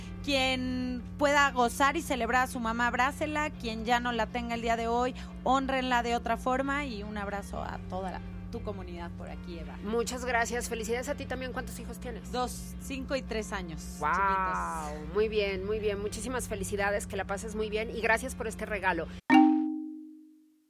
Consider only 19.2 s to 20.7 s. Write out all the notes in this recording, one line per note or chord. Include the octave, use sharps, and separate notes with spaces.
C4 D#4 G5